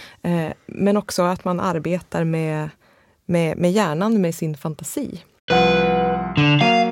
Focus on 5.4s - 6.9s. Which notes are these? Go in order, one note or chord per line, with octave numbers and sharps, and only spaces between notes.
C2 F3 B4 F#5
D3
F#3 A#3 F5 D#7